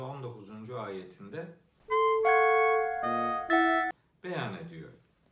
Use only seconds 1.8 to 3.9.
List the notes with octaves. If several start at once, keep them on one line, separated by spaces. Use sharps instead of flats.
A4 C6
F5 F#5 C#6 G#6
A#2 D#5
E4 E5 F#5 A6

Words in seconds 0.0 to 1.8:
ve 19. ayetinde